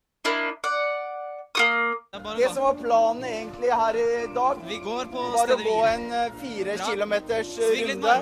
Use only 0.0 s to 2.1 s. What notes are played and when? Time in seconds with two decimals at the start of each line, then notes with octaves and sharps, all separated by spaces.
0.24 A#3 D4 E4 D#5
0.64 D5 F#5
1.55 A#3 F#4 D#6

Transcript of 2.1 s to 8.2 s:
Det som var planen egentlig her i dag, Vi går på var å gå en eh, fire Bra. kilometers eh, runde.